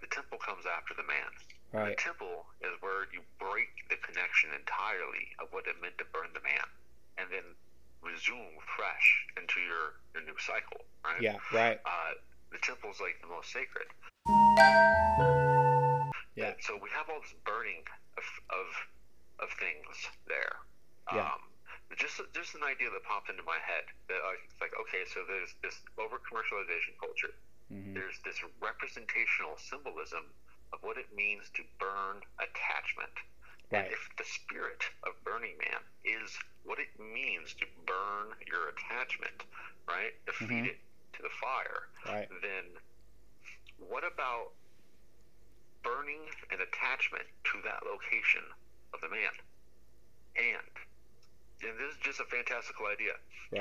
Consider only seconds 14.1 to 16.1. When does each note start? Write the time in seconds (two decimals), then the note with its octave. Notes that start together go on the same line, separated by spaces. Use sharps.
14.26 G1 G#3 A#5
14.57 E5 G5 A#5 G6
14.93 D#2 A5
15.18 C#3 B4 F#6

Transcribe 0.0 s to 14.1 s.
the temple comes after the man. Right. The temple is where you break the connection entirely of what it meant to burn the man, and then resume fresh into your, your new cycle. Right. Yeah. Right. Uh, the temple is like the most sacred.